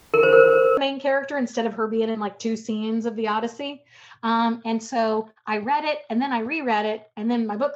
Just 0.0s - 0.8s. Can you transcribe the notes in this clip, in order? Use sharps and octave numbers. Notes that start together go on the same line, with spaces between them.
A#4
C5
A#4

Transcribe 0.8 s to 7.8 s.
main character instead of her being in like two scenes of the Odyssey. Um, and so I read it and then I reread it and then my book